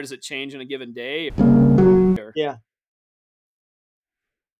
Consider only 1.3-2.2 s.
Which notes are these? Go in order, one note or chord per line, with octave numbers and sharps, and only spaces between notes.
C2 C#3 A#3
F#3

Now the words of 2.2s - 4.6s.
Or yeah.